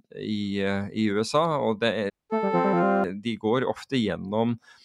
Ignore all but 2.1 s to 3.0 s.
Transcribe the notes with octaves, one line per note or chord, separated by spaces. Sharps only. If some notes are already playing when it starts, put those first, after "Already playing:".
A3 A4
G3
F3 C4
G3
F3 F4
G3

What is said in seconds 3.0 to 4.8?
de går ofte gjennom